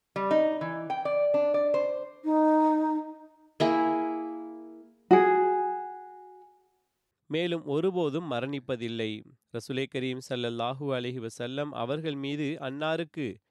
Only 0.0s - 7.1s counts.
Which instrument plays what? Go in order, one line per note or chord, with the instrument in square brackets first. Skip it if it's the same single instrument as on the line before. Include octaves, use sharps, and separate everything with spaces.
[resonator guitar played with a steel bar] G3
D#4
E3
G5
D5
D4
D5
C5
[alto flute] D#4
[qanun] A#3 E4 G#4
[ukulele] F#4 G#4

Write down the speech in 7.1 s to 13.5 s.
மேலும் ஒருபோதும் மரணிப்பதில்லை. ரசுலே கரீம் சல்லல்லாஹூ அலஹி வசல்லம் அவர்கள் மீது அன்னாருக்கு